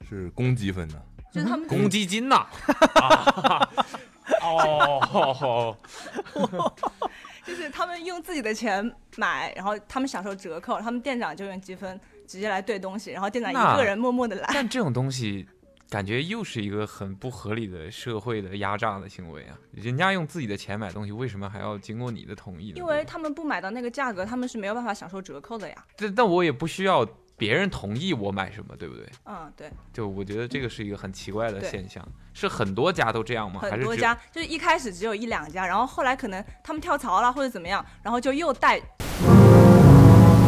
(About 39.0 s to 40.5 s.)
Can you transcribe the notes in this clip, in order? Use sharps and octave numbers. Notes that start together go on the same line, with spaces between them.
F2 A2 C#3 F3 G3 A#3
C2 F#2 A2 C#3 E3